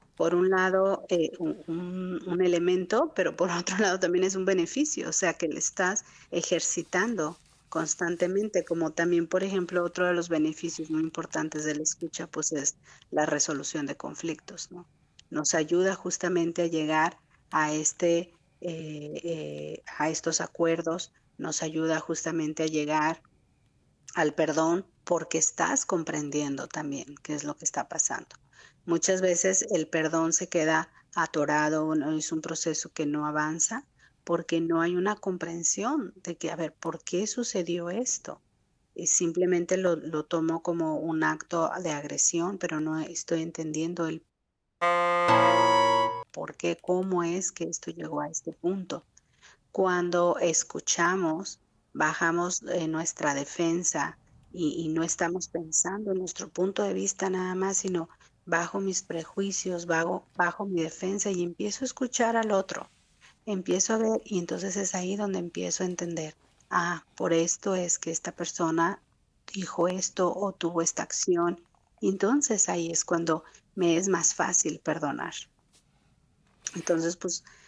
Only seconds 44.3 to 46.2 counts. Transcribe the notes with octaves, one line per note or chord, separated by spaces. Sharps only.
F3
A#2 E4 A#4 C#5 A5 B5